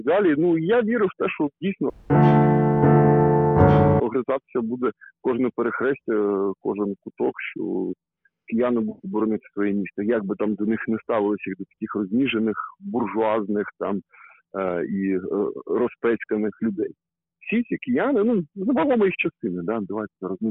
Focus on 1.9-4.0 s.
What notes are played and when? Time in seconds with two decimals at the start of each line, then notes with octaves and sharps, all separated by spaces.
2.10 D3 F3 A3
2.82 D3 F3 A3
3.56 G#1 F#2 D3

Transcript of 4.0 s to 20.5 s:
огризатися буде кожне перехрестя, кожен куток, що кияни будуть боронити своє місто. Як би там до них не ставилося до таких розніжених, буржуазних там е, і е, розпецьканих людей. Всі ці кияни, ну забавимо їх частини, да, давайте зараз не